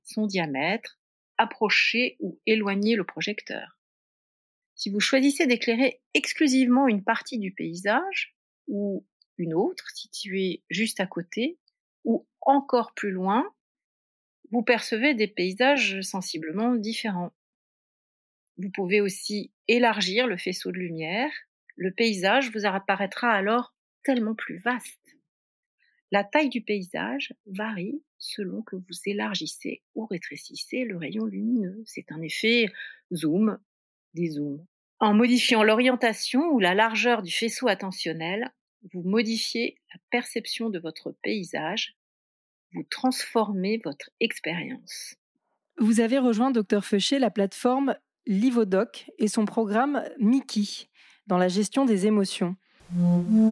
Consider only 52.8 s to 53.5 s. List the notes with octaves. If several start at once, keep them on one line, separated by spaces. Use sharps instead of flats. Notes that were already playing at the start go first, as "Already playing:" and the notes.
F3
A3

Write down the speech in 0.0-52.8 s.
son diamètre, approcher ou éloigner le projecteur. Si vous choisissez d'éclairer exclusivement une partie du paysage ou une autre située juste à côté ou encore plus loin, vous percevez des paysages sensiblement différents. Vous pouvez aussi élargir le faisceau de lumière. Le paysage vous apparaîtra alors tellement plus vaste. La taille du paysage varie selon que vous élargissez ou rétrécissez le rayon lumineux. C'est un effet zoom, En modifiant l'orientation ou la largeur du faisceau attentionnel, vous modifiez la perception de votre paysage, vous transformez votre expérience. Vous avez rejoint Dr Feuché la plateforme Livodoc et son programme Mickey dans la gestion des émotions.